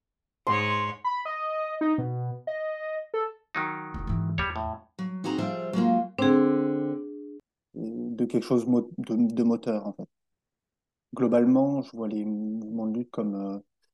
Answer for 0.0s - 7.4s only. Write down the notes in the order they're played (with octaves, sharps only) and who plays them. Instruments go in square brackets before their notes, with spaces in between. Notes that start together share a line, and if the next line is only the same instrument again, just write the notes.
[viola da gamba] G#2 C#5 [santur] C6
[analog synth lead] B5
D#5
D#4
B2
D#5
A4
[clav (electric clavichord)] D#3 F#3 D#4
[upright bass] E1 F2
G#2 E3
[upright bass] E2 [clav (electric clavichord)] G3 C#5
[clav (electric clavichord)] A2
[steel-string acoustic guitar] F#3
C4 D#4 F#4 G#4 A#5
F3 G3 G#4 C5 E5
F#3 G#3 A#3 F4
[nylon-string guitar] D3 C4 [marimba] D4 G#4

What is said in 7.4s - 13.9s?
de quelque chose de, de moteur en fait. Globalement, je vois les mouvements de lutte comme euh,